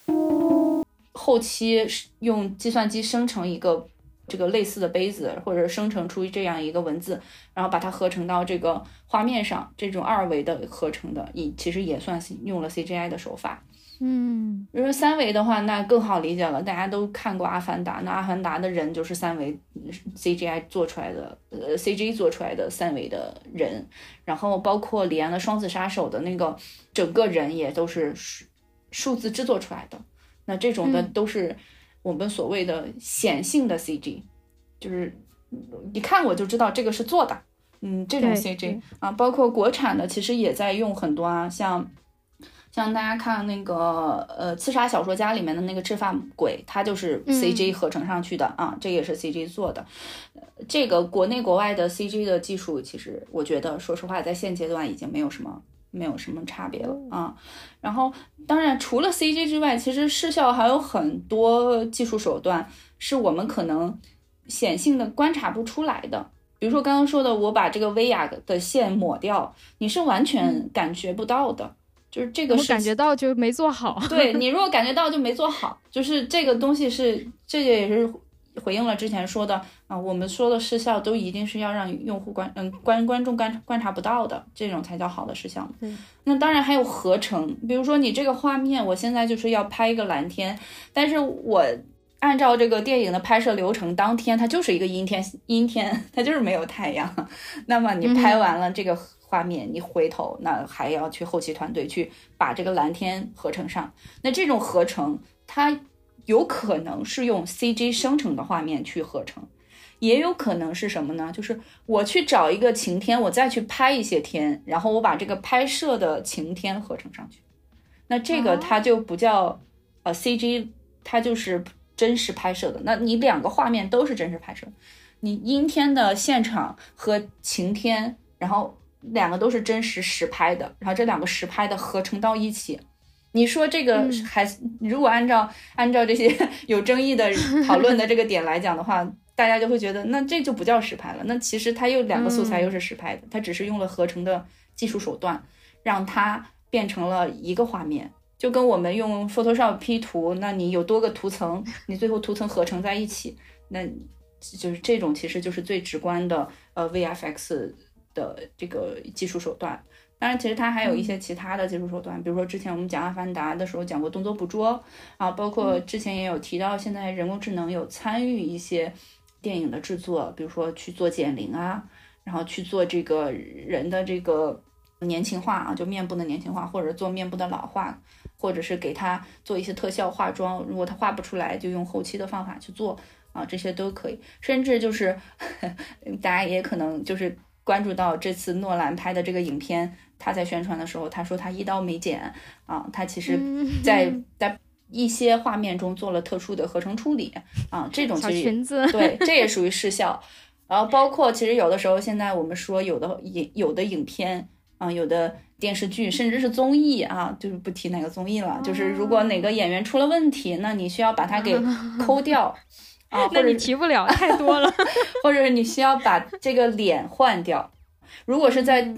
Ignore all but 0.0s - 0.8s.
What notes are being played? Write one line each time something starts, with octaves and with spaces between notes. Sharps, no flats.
D#4 F4
D4 E4
E4
C#4 D#4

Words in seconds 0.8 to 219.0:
后期用计算机生成一个。这个类似的杯子，或者生成出这样一个文字，然后把它合成到这个画面上，这种二维的合成的，也其实也算是用了 CGI 的手法。嗯，如果三维的话，那更好理解了。大家都看过《阿凡达》，那《阿凡达》的人就是三维 CGI 做出来的，呃，CG 做出来的三维的人。然后包括李安的《双子杀手》的那个整个人也都是数数字制作出来的。那这种的都是。我们所谓的显性的 CG，就是一看我就知道这个是做的，嗯，这种 CG 啊，包括国产的其实也在用很多啊，像 像大家看那个呃《刺杀小说家》里面的那个制发鬼，它就是 CG 合成上去的啊，这也是 CG 做的。这个国内国外的 CG 的技术，其实我觉得说实话，在现阶段已经没有什么。没有什么差别了啊，然后 当然除了 CG 之外，其实视效还有很多技术手段 是我们可能显性的观察不出来的。比如说刚刚说的，我把这个威亚的线抹掉，你是完全感觉不到的，就是这个是感觉到就没做好。对你如果感觉到就没做好，就是这个东西是这个也是。回应了之前说的啊，我们说的失效都一定是要让用户观嗯观观众观观察不到的，这种才叫好的失效。嗯，那当然还有合成，比如说你这个画面，我现在就是要拍一个蓝天，但是我按照这个电影的拍摄流程，当天它就是一个阴天，阴天 它就是没有太阳。那么你拍完了这个画面，你回头那还要去后期团队去把这个蓝天合成上。那这种合成它。有可能是用 CG 生成的画面去合成，也有可能是什么呢？就是我去找一个晴天，我再去拍一些天，然后我把这个拍摄的晴天合成上去。那这个它就不叫 呃 CG，它就是真实拍摄的。那你两个画面都是真实拍摄，你阴天的现场和晴天，然后两个都是真实实拍的，然后这两个实拍的合成到一起。你说这个还如果按照按照这些有争议的讨论的这个点来讲的话，大家就会觉得那这就不叫实拍了。那其实它又两个素材又是实拍的，它只是用了合成的技术手段，让它变成了一个画面，就跟我们用 Photoshop P 图，那你有多个图层，你最后图层合成在一起，那 就是这种其实就是最直观的呃 VFX 的这个技术手段。当然，其实它还有一些其他的技术手段，比如说之前我们讲《阿凡达》的时候讲过动作捕捉啊，包括之前也有提到，现在人工智能有参与一些电影的制作，比如说去做减龄啊，然后去做这个人的这个年轻化啊，就面部的年轻化，或者做面部的老化，或者是给他做一些特效化妆，如果他画不出来，就用后期的方法去做啊，这些都可以，甚至就是大家也可能就是关注到这次诺兰拍的这个影片。他在宣传的时候，他说他一刀没剪啊，他其实在在一些画面中做了特殊的合成处理啊，这种其实对，这也属于视效。然后包括其实有的时候，现在我们说有的影有的影片啊，有的电视剧，甚至是综艺啊，就是不提哪个综艺了，就是如果哪个演员出了问题，那你需要把它给抠掉啊，那你提不了太多了，或者你需要把这个脸换掉。如果是在